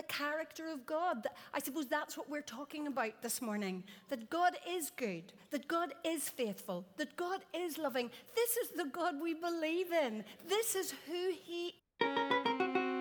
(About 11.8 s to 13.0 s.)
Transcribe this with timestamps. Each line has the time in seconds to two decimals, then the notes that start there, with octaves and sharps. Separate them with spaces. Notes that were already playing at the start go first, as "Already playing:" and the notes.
12.01 C#4 A#4
12.17 A#4
12.31 B4
12.46 C4 A#4
12.60 F#4
12.75 F#4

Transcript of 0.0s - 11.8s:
the character of God. I suppose that's what we're talking about this morning. That God is good, that God is faithful, that God is loving. This is the God we believe in. This is who He